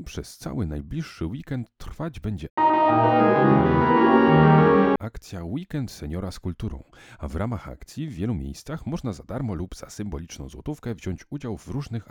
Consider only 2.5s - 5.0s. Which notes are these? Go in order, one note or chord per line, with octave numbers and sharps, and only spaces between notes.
D#4 A#5
D#4 A#5
E5
A#2 G5
D#4 B4
G#3 A#4
G4
C#3
E4
E2 G4
B3
A#3 B4
E4
C#4
G4
A#3
D#2
G3 G#4
C#4 A#4
G3 G#4